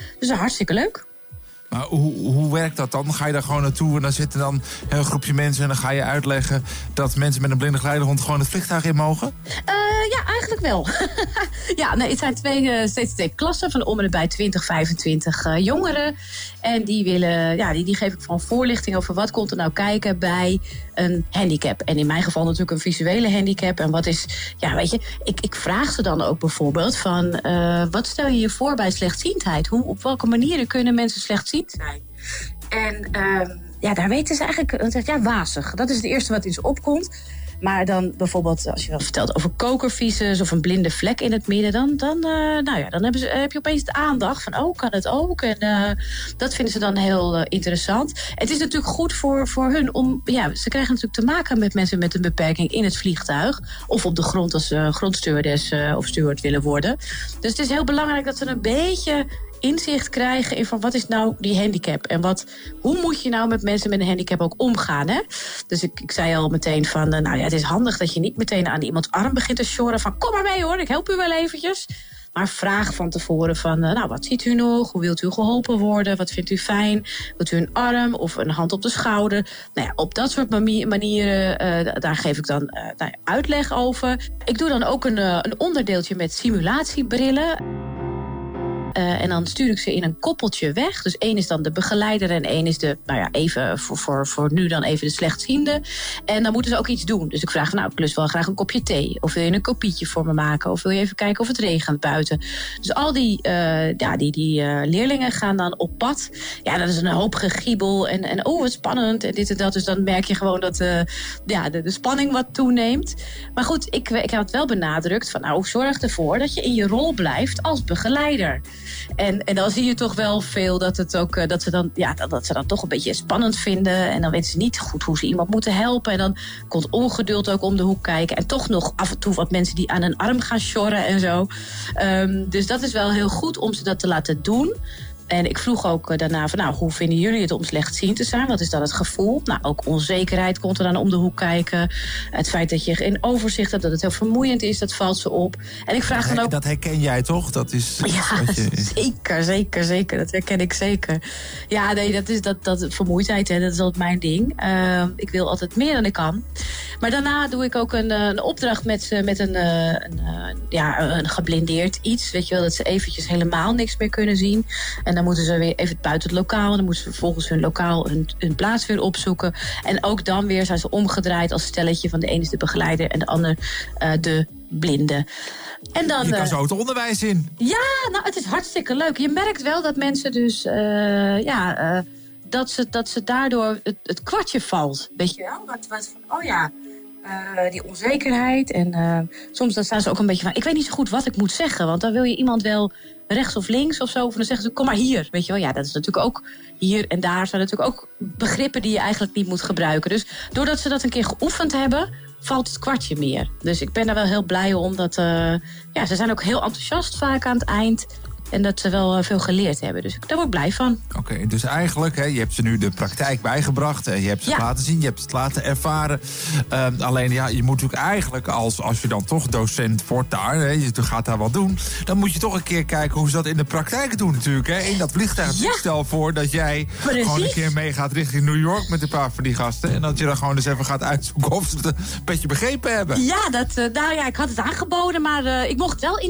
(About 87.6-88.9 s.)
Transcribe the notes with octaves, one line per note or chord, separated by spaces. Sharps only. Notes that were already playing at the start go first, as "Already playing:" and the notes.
Already playing: C#2 C3 F3
C#2 C3 F3
C#2 C3 F3